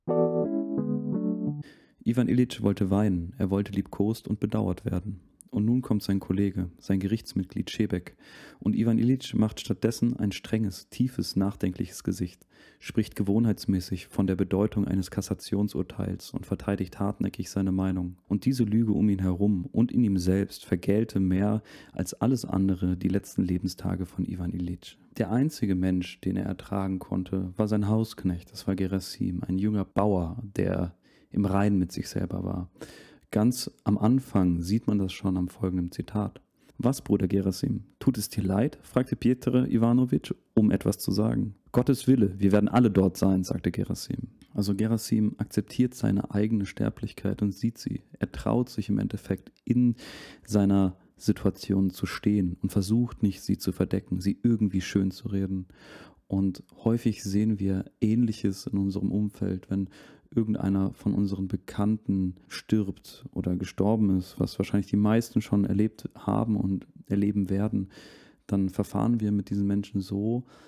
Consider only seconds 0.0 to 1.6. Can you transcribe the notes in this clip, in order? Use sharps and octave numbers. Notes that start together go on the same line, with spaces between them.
E3 B3 F#4 A4 D5
G#3 C#4 E4
D3 G#3 B3
F#3 A3 D4
D3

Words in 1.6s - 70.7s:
Ivan Illich wollte weinen, er wollte liebkost und bedauert werden. Und nun kommt sein Kollege, sein Gerichtsmitglied Schebek, und Ivan Illich macht stattdessen ein strenges, tiefes, nachdenkliches Gesicht, spricht gewohnheitsmäßig von der Bedeutung eines Kassationsurteils und verteidigt hartnäckig seine Meinung. Und diese Lüge um ihn herum und in ihm selbst vergällte mehr als alles andere die letzten Lebenstage von Ivan Illich. Der einzige Mensch, den er ertragen konnte, war sein Hausknecht, das war Gerasim, ein junger Bauer, der im Rein mit sich selber war. Ganz am Anfang sieht man das schon am folgenden Zitat. Was, Bruder Gerasim, tut es dir leid? fragte Pietre Ivanovich, um etwas zu sagen. Gottes Wille, wir werden alle dort sein, sagte Gerasim. Also Gerasim akzeptiert seine eigene Sterblichkeit und sieht sie. Er traut sich im Endeffekt in seiner Situation zu stehen und versucht nicht, sie zu verdecken, sie irgendwie schön zu reden. Und häufig sehen wir Ähnliches in unserem Umfeld, wenn irgendeiner von unseren Bekannten stirbt oder gestorben ist, was wahrscheinlich die meisten schon erlebt haben und erleben werden, dann verfahren wir mit diesen Menschen so,